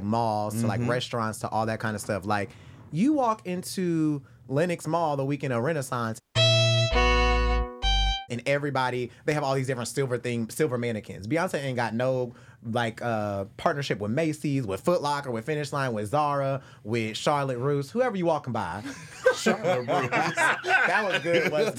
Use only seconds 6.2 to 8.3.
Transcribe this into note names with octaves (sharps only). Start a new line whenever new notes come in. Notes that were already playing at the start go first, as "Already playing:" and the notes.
A#2 E5
A1 B3 F#4
G1 G5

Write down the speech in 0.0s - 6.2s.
malls to like restaurants to all that kind of stuff. Like you walk into Lenox Mall the weekend of Renaissance,